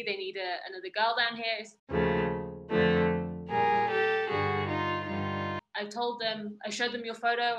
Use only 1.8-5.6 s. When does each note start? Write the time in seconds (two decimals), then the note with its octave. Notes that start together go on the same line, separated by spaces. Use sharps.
1.90 D#2 C#3 F3 A3
2.71 F2 D3 F3 A3
3.49 A#2 G3 G#4 A#4
3.89 G4 A4
4.28 G2 D3 G3 F#4 G#4
4.67 D#4 F4
5.07 G2 D3 G3 D#4 F4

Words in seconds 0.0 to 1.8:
They need a, another girl down here.